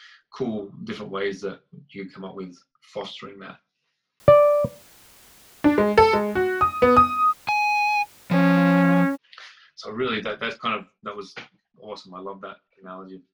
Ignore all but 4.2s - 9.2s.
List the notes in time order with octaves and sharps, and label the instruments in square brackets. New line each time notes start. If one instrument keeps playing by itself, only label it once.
[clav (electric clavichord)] D5
[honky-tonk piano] D4
G#3
A4
G#3
F#4
D#6
B3
D#6
[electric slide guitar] G#5
[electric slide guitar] F3 [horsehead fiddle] C#4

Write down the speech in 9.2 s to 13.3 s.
so really, that that's kind of that was awesome. I love that analogy.